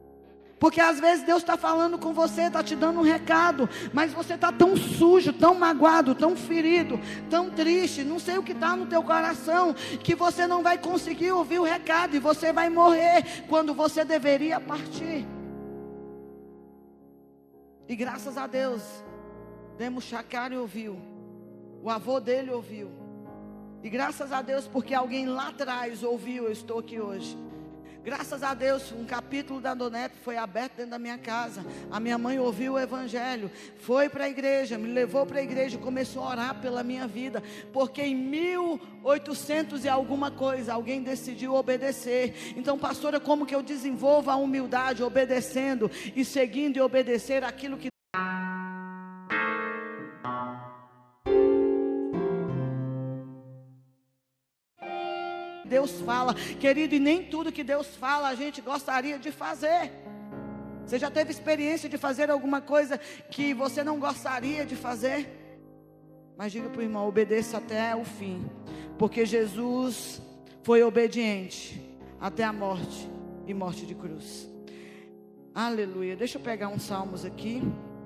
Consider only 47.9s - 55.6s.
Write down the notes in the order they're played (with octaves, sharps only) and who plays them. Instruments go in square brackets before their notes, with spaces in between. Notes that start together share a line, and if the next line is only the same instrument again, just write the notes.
[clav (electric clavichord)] F#3
A3 A#3 D#4 C5 E5
B2
[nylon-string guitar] C#4 F4 G4 A4 C5
F3 A#3 E4 F#4 G4
C3 C4
[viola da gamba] F4 [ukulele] D#5 G5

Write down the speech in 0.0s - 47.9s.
Porque às vezes Deus está falando com você, está te dando um recado, mas você está tão sujo, tão magoado, tão ferido, tão triste, não sei o que está no teu coração, que você não vai conseguir ouvir o recado e você vai morrer quando você deveria partir. E graças a Deus, Demos Chacari ouviu, o avô dele ouviu. E graças a Deus, porque alguém lá atrás ouviu, eu estou aqui hoje. Graças a Deus, um capítulo da Donep foi aberto dentro da minha casa. A minha mãe ouviu o evangelho, foi para a igreja, me levou para a igreja, começou a orar pela minha vida, porque em 1800 e alguma coisa alguém decidiu obedecer. Então, pastora, como que eu desenvolvo a humildade obedecendo e seguindo e obedecer aquilo que